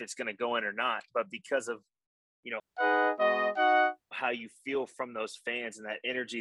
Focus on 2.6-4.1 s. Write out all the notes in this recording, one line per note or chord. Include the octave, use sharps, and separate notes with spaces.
D#4 G#4 B4 D#5 F#5
G#3 B3 F#4 D#5
D#4 F#4 D#5 F#5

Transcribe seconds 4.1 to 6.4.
how you feel from those fans and that energy